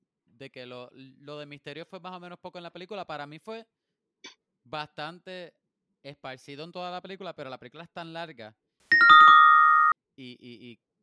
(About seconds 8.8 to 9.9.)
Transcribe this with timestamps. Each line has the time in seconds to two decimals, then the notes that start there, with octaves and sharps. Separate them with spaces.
8.92 A#6
9.01 F6
9.10 D#6
9.20 D#6
9.28 D6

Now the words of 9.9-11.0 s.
y, y- y